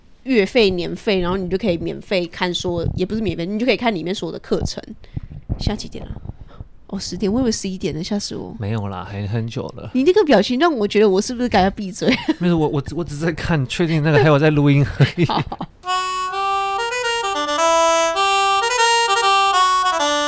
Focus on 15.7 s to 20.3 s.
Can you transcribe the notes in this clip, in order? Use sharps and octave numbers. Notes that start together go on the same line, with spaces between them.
F#4
G4
A#4
B4
A#4
G4
D4
D4
E4
G4
A#4
B4
A#4
G4
A#4
G4
F#4
F#4
E4
D4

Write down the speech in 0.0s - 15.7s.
月费、年费，然后你就可以免费看说，也不是免费，你就可以看里面所有的课程。现在几点了？哦，十点，我以为十一点呢，吓死我！没有啦，还很久了。你那个表情让我觉得我是不是该要闭嘴？没有，我我我只是在看，确定那个还有在录音而已，好